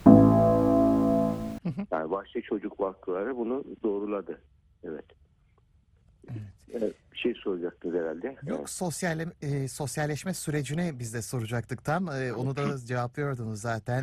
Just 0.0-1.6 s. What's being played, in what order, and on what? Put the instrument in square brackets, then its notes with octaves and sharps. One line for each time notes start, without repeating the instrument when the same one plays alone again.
[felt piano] A1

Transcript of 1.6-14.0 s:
Yani başta çocuk vakıfları bunu doğruladı. Evet. Evet, bir şey soracaktınız herhalde. Yok sosyal e, sosyalleşme sürecine biz de soracaktık tam. E, onu da cevaplıyordunuz zaten.